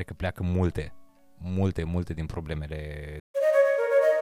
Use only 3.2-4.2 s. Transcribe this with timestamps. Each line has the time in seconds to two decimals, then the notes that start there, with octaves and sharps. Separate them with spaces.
3.35 C#5
3.41 D#5
3.53 C#5
3.65 C#5
3.77 A#4
3.90 C#5
4.01 D#5